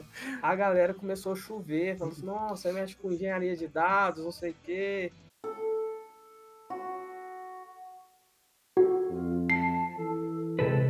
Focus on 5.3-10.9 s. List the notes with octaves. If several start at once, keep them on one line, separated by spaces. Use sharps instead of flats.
A4
F#4
F#4 A4
F2 F4
A5 C7
E3 A4
C3 G#3 A4 B4